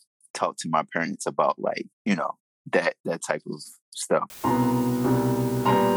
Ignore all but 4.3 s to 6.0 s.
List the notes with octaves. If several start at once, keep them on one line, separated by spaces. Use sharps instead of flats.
C2 B2 F#3 B3 A#5 C6
C2 B2 G3 B3
A#2 G3 B3 A#5 C6